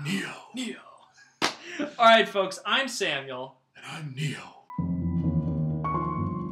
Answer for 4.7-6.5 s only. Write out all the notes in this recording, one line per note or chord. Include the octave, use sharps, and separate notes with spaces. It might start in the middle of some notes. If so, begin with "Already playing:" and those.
Already playing: B5
F1
E2
D#2
D#2
D#3
C#6
F3 C6
G1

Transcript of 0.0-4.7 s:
Neo, Neo. All right, folks. I'm Samuel, and I'm Neo.